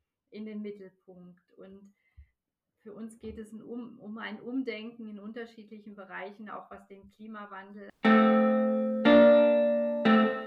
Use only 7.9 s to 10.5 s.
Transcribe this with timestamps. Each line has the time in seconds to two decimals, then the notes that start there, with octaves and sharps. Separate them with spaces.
8.05 A3 C4
9.05 A#3 D4
10.05 A3 C4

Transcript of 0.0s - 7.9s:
in den Mittelpunkt. Und für uns geht es um, um ein Umdenken in unterschiedlichen Bereichen, auch was den Klimawandel